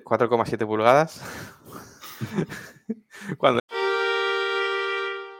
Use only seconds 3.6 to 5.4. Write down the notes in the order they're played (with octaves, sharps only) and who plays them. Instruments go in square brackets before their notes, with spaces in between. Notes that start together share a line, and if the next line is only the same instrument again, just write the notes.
[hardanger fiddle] G4 A#4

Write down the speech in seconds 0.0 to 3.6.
4,7 pulgadas. Cuando